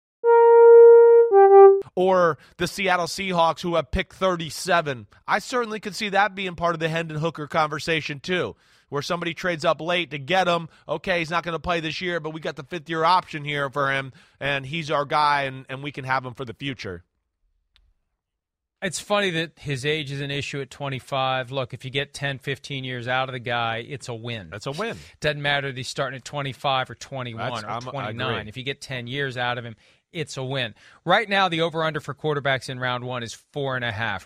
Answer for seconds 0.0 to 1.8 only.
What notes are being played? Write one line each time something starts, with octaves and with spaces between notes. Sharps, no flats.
A#4
G4
G4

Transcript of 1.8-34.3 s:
Or the Seattle Seahawks who have picked 37. I certainly could see that being part of the Hendon Hooker conversation too, where somebody trades up late to get him. Okay, he's not going to play this year, but we got the fifth year option here for him, and he's our guy, and, and we can have him for the future. It's funny that his age is an issue at 25. Look, if you get 10, 15 years out of the guy, it's a win. That's a win. Doesn't matter that he's starting at 25 or 21 That's, or 29. If you get 10 years out of him, it's a win. Right now, the over under for quarterbacks in round one is four and a half.